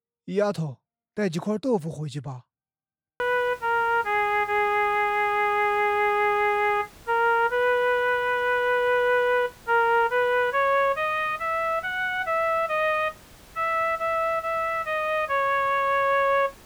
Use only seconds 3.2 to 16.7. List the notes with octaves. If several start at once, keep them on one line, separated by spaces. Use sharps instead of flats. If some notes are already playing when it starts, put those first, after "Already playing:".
Already playing: B4
A#4
G#4
G#4
A#4
B4
A#4
B4
C#5
D#5
E5
F#5
E5
D#5
E5
E5
E5
D#5
C#5